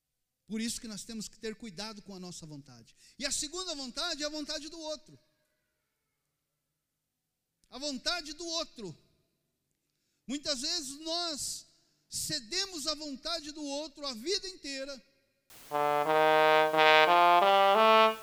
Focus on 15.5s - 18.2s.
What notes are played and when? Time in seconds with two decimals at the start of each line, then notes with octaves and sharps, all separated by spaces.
15.72 D3
16.06 D#3
16.73 D#3
17.08 F3
17.42 G3
17.75 A3